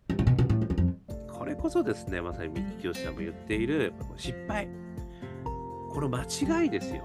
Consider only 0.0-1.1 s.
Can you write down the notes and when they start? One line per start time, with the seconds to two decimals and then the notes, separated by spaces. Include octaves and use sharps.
0.10 G2
0.19 A2
0.27 B2
0.39 B2
0.50 A2
0.61 F2
0.70 E2
0.78 F2